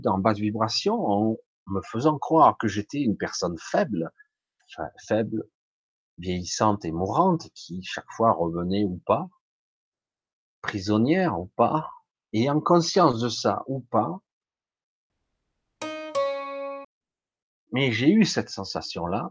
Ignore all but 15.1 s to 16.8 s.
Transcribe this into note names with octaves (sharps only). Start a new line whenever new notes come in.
D#4
C#4